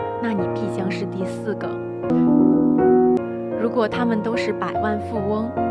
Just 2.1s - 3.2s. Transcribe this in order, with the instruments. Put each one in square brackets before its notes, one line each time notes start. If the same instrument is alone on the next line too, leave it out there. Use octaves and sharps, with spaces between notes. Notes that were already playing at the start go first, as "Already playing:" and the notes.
Already playing: [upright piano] E3 E4 [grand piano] B3
[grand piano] D4
[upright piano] F#3 F#4
[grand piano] B3
[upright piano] F#3 F#4 [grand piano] B3